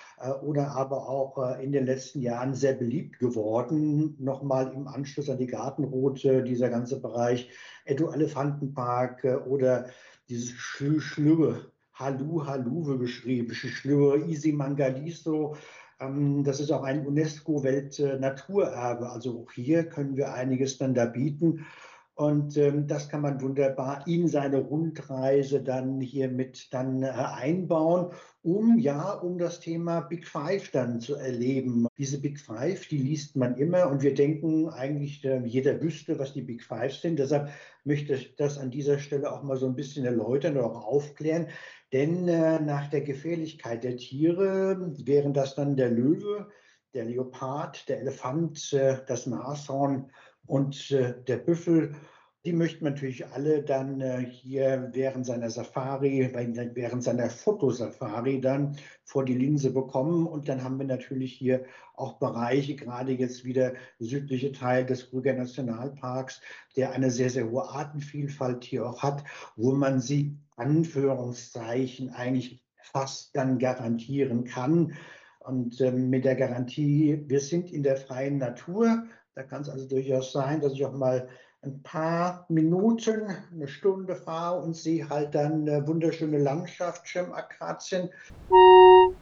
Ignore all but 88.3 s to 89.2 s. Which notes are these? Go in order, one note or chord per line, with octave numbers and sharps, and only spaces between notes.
F#4 A#5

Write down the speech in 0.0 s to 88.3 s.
äh, oder aber auch äh, in den letzten Jahren sehr beliebt geworden. Nochmal im Anschluss an die Gartenroute, dieser ganze Bereich Edo Elefantenpark äh, oder dieses Schlübe, Halu Haluwe geschrieben, Schlübe Isi Mangaliso, das ist auch ein UNESCO-Weltnaturerbe. Also auch hier können wir einiges dann da bieten. Und ähm, das kann man wunderbar in seine Rundreise dann hier mit dann äh, einbauen, um ja, um das Thema Big Five dann zu erleben. Diese Big Five, die liest man immer und wir denken eigentlich, äh, jeder wüsste, was die Big Five sind. Deshalb möchte ich das an dieser Stelle auch mal so ein bisschen erläutern oder auch aufklären. Denn äh, nach der Gefährlichkeit der Tiere wären das dann der Löwe, der Leopard, der Elefant, äh, das Nashorn und äh, der Büffel, die möchten natürlich alle dann äh, hier während seiner Safari, während seiner Fotosafari dann vor die Linse bekommen. Und dann haben wir natürlich hier auch Bereiche, gerade jetzt wieder südliche Teil des Krüger Nationalparks, der eine sehr, sehr hohe Artenvielfalt hier auch hat, wo man sie Anführungszeichen eigentlich fast dann garantieren kann. Und äh, mit der Garantie, wir sind in der freien Natur, da kann es also durchaus sein, dass ich auch mal ein paar Minuten, eine Stunde fahre und sehe halt dann eine wunderschöne Landschaft, Schirmakazien,